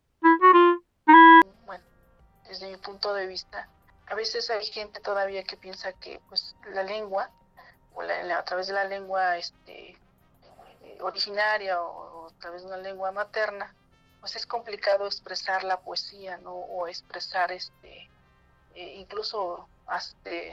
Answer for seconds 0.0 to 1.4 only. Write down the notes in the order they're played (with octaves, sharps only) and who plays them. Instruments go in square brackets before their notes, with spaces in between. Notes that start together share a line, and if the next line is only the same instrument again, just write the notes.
[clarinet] E4
F#4
F4
D#4
E4